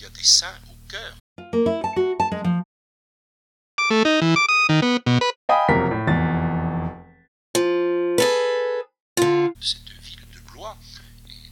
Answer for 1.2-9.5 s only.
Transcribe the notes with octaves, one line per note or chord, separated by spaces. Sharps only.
F4
A#3
E4
A5
F#4
A5
G#3
F3
D6
A3
D#4
E3
D6
D#6
D#3
B3
B2
B4
D#5 F5 G5 G#5 B5 D#6
F#1 F2 C3 A#4 B6
A2
F1 E2 A6
F3
G#4 A4 B4
D3 F4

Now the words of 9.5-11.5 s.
de cette ville de Blois, et